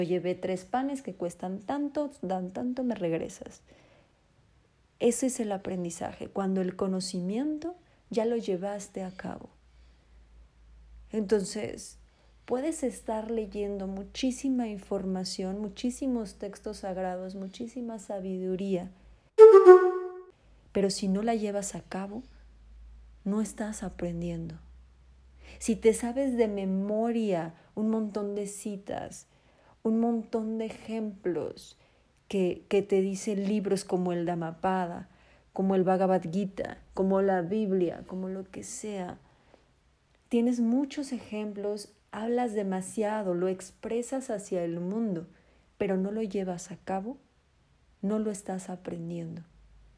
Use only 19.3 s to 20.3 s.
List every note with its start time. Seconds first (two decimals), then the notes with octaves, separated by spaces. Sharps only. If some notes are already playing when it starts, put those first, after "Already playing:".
19.38 A4
19.52 G4
19.65 F#4